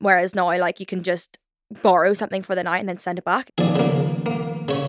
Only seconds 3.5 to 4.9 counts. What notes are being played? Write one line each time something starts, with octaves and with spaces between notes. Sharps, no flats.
D#3 F3 B3 G#4 D5
C#3 A#3
A#3
C#3 C#5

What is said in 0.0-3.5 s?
Whereas now like you can just borrow something for the night and then send it back.